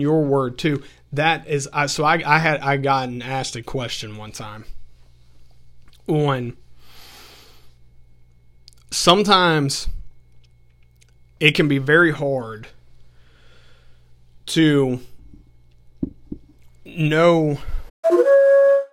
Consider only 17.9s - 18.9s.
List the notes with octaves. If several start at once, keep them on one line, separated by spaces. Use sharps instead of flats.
E5
F4
B4
C#5